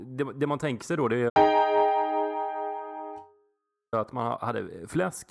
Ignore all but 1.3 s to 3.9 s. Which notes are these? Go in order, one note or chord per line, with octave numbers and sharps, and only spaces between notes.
D#4 G#4 G5 A#5